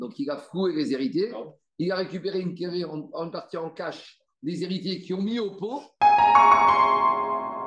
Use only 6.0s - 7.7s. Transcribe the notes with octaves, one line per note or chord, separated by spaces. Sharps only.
G#5
A#5
C#6
C#6
C6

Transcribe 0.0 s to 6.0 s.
Donc il a floué les héritiers. Il a récupéré une, une partie en cash des héritiers qui ont mis au pot